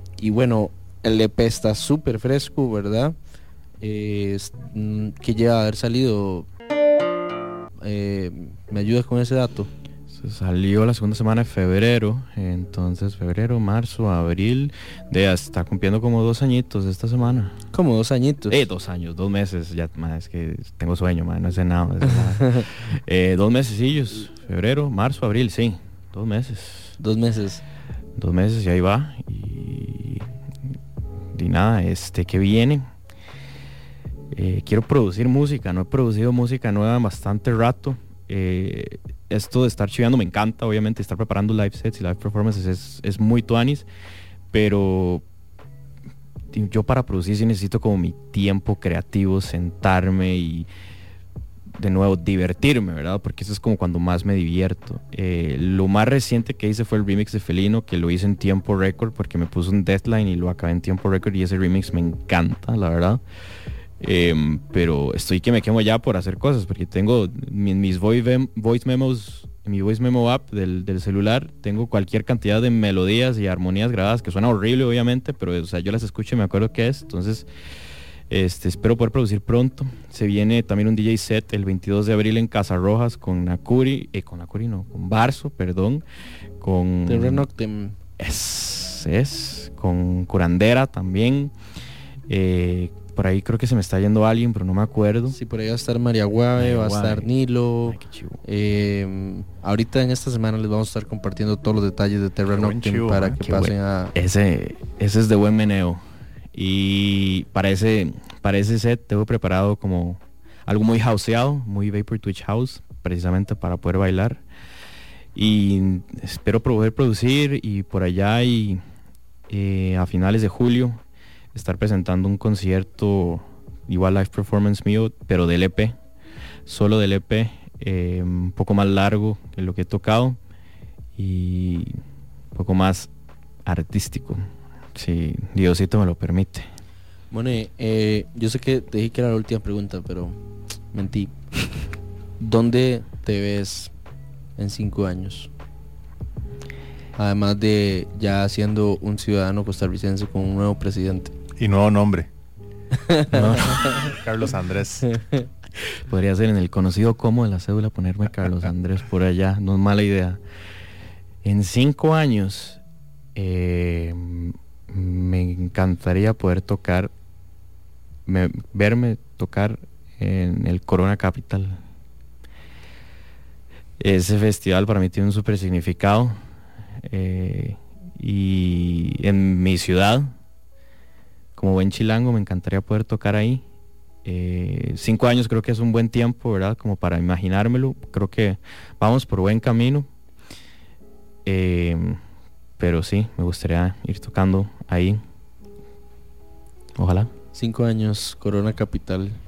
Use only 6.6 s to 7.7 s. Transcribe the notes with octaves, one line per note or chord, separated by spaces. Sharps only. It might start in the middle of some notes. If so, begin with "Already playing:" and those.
Already playing: A#3
D4
F3
A2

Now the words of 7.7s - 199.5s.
Eh, ¿Me ayudas con ese dato? Se salió la segunda semana de febrero entonces febrero marzo abril de ya está cumpliendo como dos añitos esta semana. Como dos añitos. Eh dos años dos meses ya ma, es que tengo sueño ma, no sé nada, no sé nada. Eh, dos mesecillos febrero marzo abril sí dos meses. Dos meses. Dos meses y ahí va y, y nada este que viene Eh, quiero producir música no he producido música nueva en bastante rato Eh, esto de estar chiveando me encanta obviamente estar preparando live sets y live performances es, es muy tuanis pero yo para producir sí necesito como mi tiempo creativo sentarme y de nuevo divertirme, ¿verdad? Porque eso es como cuando más me divierto. Eh, lo más reciente que hice fue el remix de Felino, que lo hice en tiempo récord porque me puso un deadline y lo acabé en tiempo récord y ese remix me encanta, la verdad. Em, pero estoy que me quemo ya por hacer cosas porque tengo mi- mis voice, mem- voice memos, en mi voice memo app del, del celular, tengo cualquier cantidad de melodías y armonías grabadas que suena horrible obviamente, pero o sea, yo las escucho y me acuerdo qué es, entonces este, espero poder producir pronto. Se viene también un DJ set el 22 de abril en Casa Rojas con Nakuri, eh, con Nakuri no, con Barso, perdón, con... Terra Noctem. Es, es, con Curandera también. Eh, por ahí creo que se me está yendo alguien, pero no me acuerdo. Sí, por ahí va a estar María Guave, va a estar Nilo. Eh, ahorita en esta semana les vamos a estar compartiendo todos los detalles de Terra chivo, para ¿eh? que Qué pasen a... Ese, ese es de buen meneo. Y para ese, para ese set tengo preparado como algo muy houseado, muy Vapor Twitch House, precisamente para poder bailar. Y espero poder producir y por allá y eh, a finales de julio estar presentando un concierto igual live performance mío, pero del EP, solo del EP, eh, un poco más largo que lo que he tocado y un poco más artístico, si Diosito me lo permite. Mone, eh, yo sé que te dije que era la última pregunta, pero mentí. ¿Dónde te ves en cinco años? Además de ya siendo un ciudadano costarricense con un nuevo presidente. Y nuevo nombre. No. Carlos Andrés. Podría ser en el conocido como de la cédula ponerme Carlos Andrés por allá, no es mala idea. En cinco años eh, me encantaría poder tocar, me- verme tocar en el Corona Capital. Ese festival para mí tiene un súper significado. eh, y en mi ciudad, como buen chilango, me encantaría poder tocar ahí. Eh, cinco años creo que es un buen tiempo, ¿verdad? Como para imaginármelo. Creo que vamos por buen camino. Eh, pero sí, me gustaría ir tocando ahí. Ojalá. Cinco años, Corona Capital.